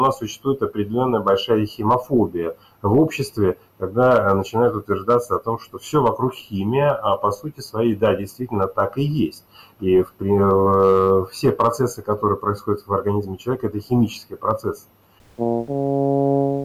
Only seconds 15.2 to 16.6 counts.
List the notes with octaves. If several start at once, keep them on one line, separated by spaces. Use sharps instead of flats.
A#2
C#3